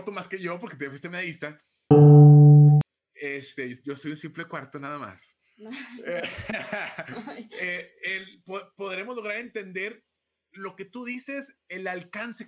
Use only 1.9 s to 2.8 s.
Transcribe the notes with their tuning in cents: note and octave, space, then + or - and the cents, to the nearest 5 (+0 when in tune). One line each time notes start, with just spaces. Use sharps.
D3 +0 F#5 +45